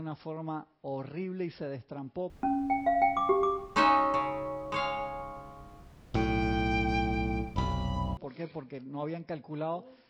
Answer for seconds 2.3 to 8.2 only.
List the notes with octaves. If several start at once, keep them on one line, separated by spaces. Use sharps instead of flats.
C#4
G5
F5
G5
D6
G4
D6
G#3 C#4 D#4 F#4 D#5 E5
C#3
G#3 C#5 F5
B1 A2 G5
F1 B1 B5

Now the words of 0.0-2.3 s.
una forma horrible y se destrampó.